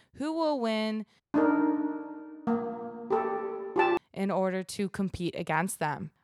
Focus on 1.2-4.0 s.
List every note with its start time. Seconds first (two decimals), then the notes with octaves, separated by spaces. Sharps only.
1.34 D4 D#4 A#4
2.47 A#3
3.10 G4 A4
3.76 F4 G4 A5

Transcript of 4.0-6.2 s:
in order to compete against them.